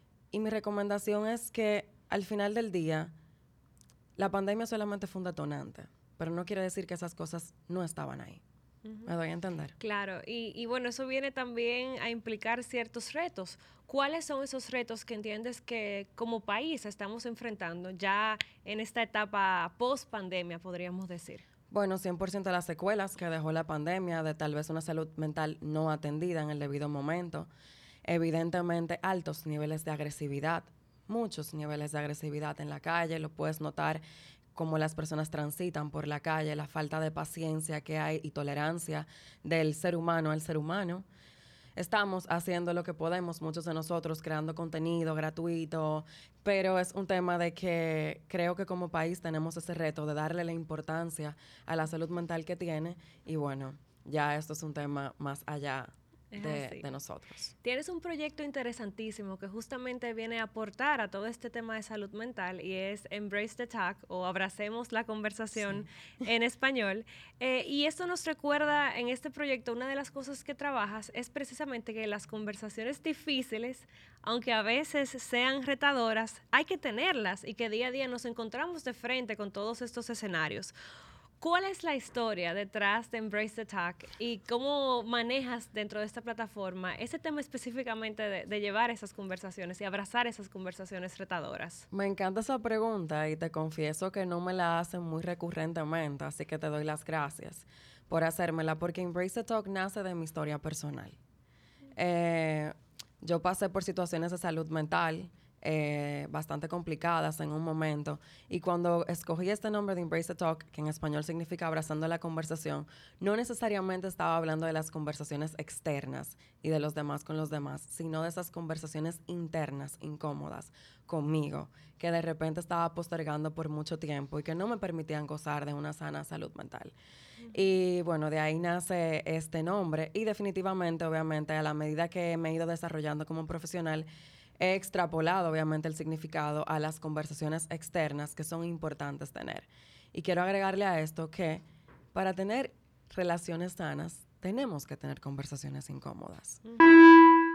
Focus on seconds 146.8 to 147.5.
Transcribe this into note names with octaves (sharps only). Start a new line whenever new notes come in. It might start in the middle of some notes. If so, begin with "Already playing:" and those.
Already playing: E4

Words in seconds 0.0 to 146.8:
y mi recomendación es que al final del día la pandemia solamente fue un detonante, pero no quiere decir que esas cosas no estaban ahí. Me doy a entender. Claro, y, y, bueno, eso viene también a implicar ciertos retos. ¿Cuáles son esos retos que entiendes que como país estamos enfrentando ya en esta etapa post pandemia, podríamos decir? Bueno, 100% de las secuelas que dejó la pandemia, de tal vez una salud mental no atendida en el debido momento. Evidentemente, altos niveles de agresividad, muchos niveles de agresividad en la calle, lo puedes notar como las personas transitan por la calle, la falta de paciencia que hay y tolerancia del ser humano al ser humano estamos haciendo lo que podemos, muchos de nosotros, creando contenido gratuito, pero es un tema de que creo que como país tenemos ese reto de darle la importancia a la salud mental que tiene y bueno, ya esto es un tema más allá de, nosotros. Tienes un proyecto interesantísimo que justamente viene a aportar a todo este tema de salud mental y es Embrace the Talk o Abracemos la conversación en español. Eh, y esto nos recuerda en este proyecto, una de las cosas que trabajas es precisamente que las conversaciones difíciles, aunque a veces sean retadoras, hay que tenerlas y que día a día nos encontramos de frente con todos estos escenarios. ¿Cuál es la historia detrás de Embrace the Talk y cómo manejas dentro de esta plataforma ese tema específicamente de, llevar esas conversaciones y abrazar esas conversaciones retadoras? Me encanta esa pregunta y te confieso que no me la hacen muy recurrentemente, así que te doy las gracias por hacérmela, porque Embrace the Talk nace de mi historia personal. Eh, yo pasé por situaciones de salud mental eh, bastante complicadas en un momento. Y cuando escogí este nombre de Embrace the Talk, que en español significa abrazando la conversación, no necesariamente estaba hablando de las conversaciones externas y de los demás con los demás, sino de esas conversaciones internas, incómodas, conmigo, que de repente estaba postergando por mucho tiempo y que no me permitían gozar de una sana salud mental. Y bueno, de ahí nace este nombre y definitivamente, obviamente, a la medida que me he ido desarrollando como profesional, he extrapolado obviamente el significado a las conversaciones externas que son importantes tener. Y quiero agregarle a esto que para tener relaciones sanas tenemos que tener conversaciones incómodas,